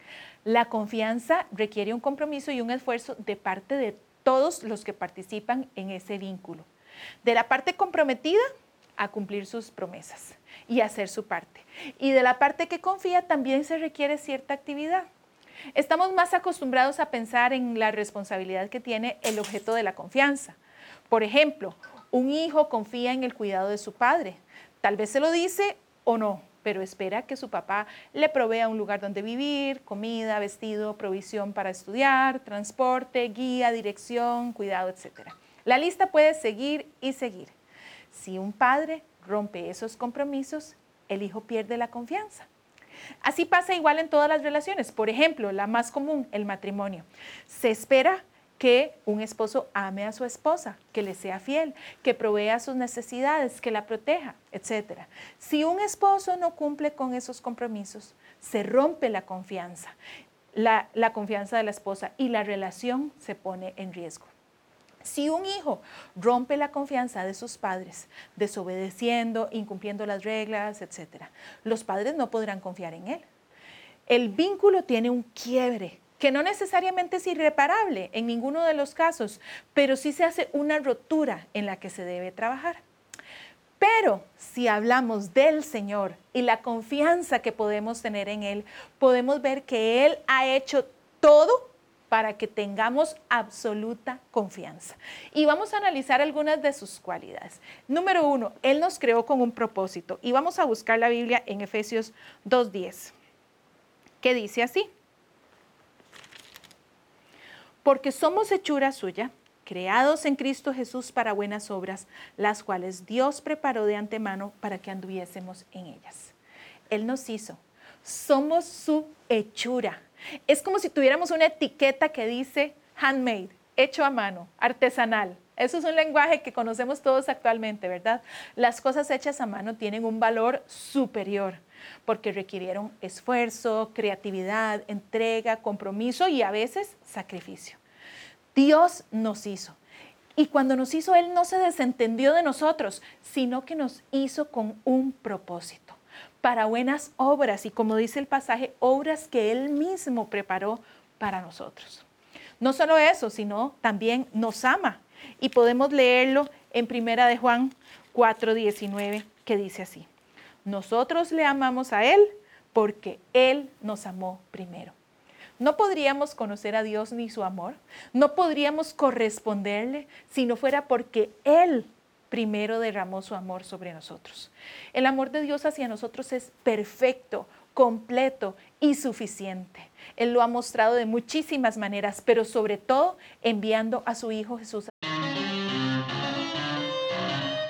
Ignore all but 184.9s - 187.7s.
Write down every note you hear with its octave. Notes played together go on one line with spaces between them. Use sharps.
D#3
C#4
G3
C3
C#2
C#4
E4
D3
C5
B1
C#3
D#5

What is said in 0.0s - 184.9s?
La confianza requiere un compromiso y un esfuerzo de parte de todos los que participan en ese vínculo. De la parte comprometida a cumplir sus promesas y hacer su parte. Y de la parte que confía también se requiere cierta actividad. Estamos más acostumbrados a pensar en la responsabilidad que tiene el objeto de la confianza. Por ejemplo, un hijo confía en el cuidado de su padre. Tal vez se lo dice o no, pero espera que su papá le provea un lugar donde vivir, comida, vestido, provisión para estudiar, transporte, guía, dirección, cuidado, etc. La lista puede seguir y seguir. Si un padre rompe esos compromisos, el hijo pierde la confianza. Así pasa igual en todas las relaciones. Por ejemplo, la más común, el matrimonio. Se espera que un esposo ame a su esposa, que le sea fiel, que provea sus necesidades, que la proteja, etc. Si un esposo no cumple con esos compromisos, se rompe la confianza, la, confianza de la esposa y la relación se pone en riesgo. Si un hijo rompe la confianza de sus padres, desobedeciendo, incumpliendo las reglas, etc., los padres no podrán confiar en él. El vínculo tiene un quiebre que no necesariamente es irreparable en ninguno de los casos, pero sí se hace una rotura en la que se debe trabajar. Pero si hablamos del Señor y la confianza que podemos tener en Él, podemos ver que Él ha hecho todo para que tengamos absoluta confianza. Y vamos a analizar algunas de sus cualidades. Número uno, Él nos creó con un propósito. Y vamos a buscar la Biblia en Efesios 2.10, que dice así. Porque somos hechura suya, creados en Cristo Jesús para buenas obras, las cuales Dios preparó de antemano para que anduviésemos en ellas. Él nos hizo. Somos su hechura. Es como si tuviéramos una etiqueta que dice handmade, hecho a mano, artesanal. Eso es un lenguaje que conocemos todos actualmente, ¿verdad? Las cosas hechas a mano tienen un valor superior porque requirieron esfuerzo, creatividad, entrega, compromiso y a veces sacrificio. Dios nos hizo. Y cuando nos hizo, Él no se desentendió de nosotros, sino que nos hizo con un propósito, para buenas obras y como dice el pasaje, obras que Él mismo preparó para nosotros. No solo eso, sino también nos ama. Y podemos leerlo en Primera de Juan 4:19, que dice así: Nosotros le amamos a Él porque Él nos amó primero. No podríamos conocer a Dios ni su amor. No podríamos corresponderle si no fuera porque Él primero derramó su amor sobre nosotros. El amor de Dios hacia nosotros es perfecto, completo y suficiente. Él lo ha mostrado de muchísimas maneras, pero sobre todo enviando a su Hijo Jesús